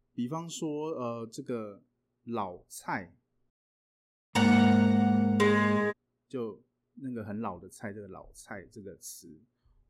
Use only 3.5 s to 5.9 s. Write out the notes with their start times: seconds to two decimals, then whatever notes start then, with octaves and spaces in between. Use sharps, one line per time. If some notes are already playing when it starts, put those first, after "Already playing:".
4.35 G#2 A#3 F#5 A#5
5.40 G#3